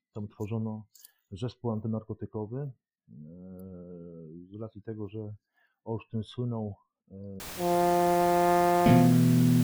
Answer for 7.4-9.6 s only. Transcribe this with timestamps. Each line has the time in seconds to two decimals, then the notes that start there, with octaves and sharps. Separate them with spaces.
7.58 F3
8.86 B2 E3 A3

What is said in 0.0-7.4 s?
Tam tworzono zespół antynarkotykowy. E, z racji tego, że Olsztyn słynął